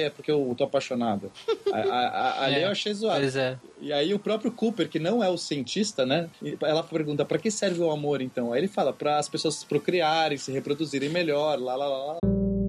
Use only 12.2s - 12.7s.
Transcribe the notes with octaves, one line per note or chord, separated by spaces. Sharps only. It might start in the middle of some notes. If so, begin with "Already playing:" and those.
A#1 G3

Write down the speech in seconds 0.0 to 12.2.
é porque eu tô apaixonado. A- a- a- ali É, eu achei zoado. Pois é. E aí o próprio Cooper, que não é o cientista, né? Ela pergunta, pra que serve o amor, então? Aí ele fala, para as pessoas se procriarem, se reproduzirem melhor, lá, lá, lá, lá,